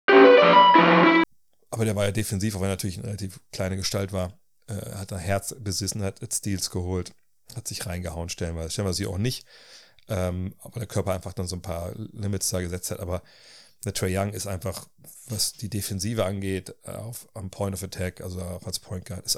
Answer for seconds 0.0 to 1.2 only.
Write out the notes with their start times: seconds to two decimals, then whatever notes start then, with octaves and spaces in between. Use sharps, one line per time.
0.09 C#4 G4
0.24 B4
0.38 F3 D5
0.53 B5
0.75 F3 E4
1.04 E4